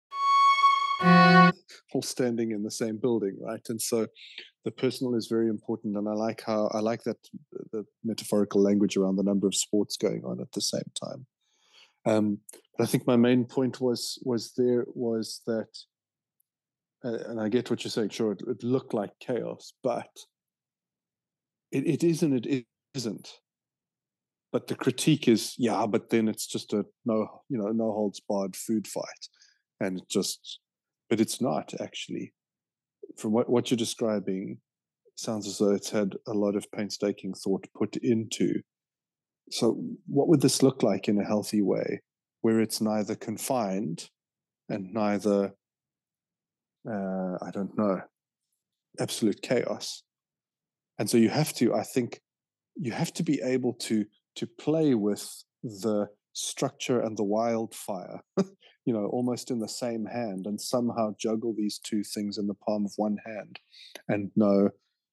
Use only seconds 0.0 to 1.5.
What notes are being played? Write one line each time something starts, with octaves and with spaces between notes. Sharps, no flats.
C#6
F3 F#4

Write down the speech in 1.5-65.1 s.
all standing in the same building, right? And so the personal is very important. And I like how, I like that the metaphorical language around the number of sports going on at the same time. Um, but I think my main point was, was there was that, uh, and I get what you're saying, sure, it, it looked like chaos, but it, it isn't, it isn't. But the critique is yeah but then it's just a no you know no holds barred food fight. And it just but it's not actually. From what, what you're describing sounds as though it's had a lot of painstaking thought put into so what would this look like in a healthy way where it's neither confined and neither uh, i don't know absolute chaos and so you have to i think you have to be able to to play with the structure and the wildfire, you know, almost in the same hand, and somehow juggle these two things in the palm of one hand, and know